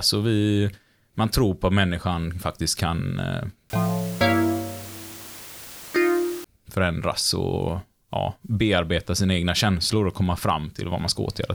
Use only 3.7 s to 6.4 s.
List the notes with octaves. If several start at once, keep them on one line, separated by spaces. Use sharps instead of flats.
A2 F3
G2 A#3 E4 C#5 F5
D#4 F4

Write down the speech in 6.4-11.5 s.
förändras och ja, bearbeta sina egna känslor och komma fram till vad man ska åtgärda.